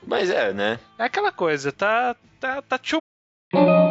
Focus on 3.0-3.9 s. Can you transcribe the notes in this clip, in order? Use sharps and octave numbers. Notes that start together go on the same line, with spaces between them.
F3 F#3 C#4 D4
D#5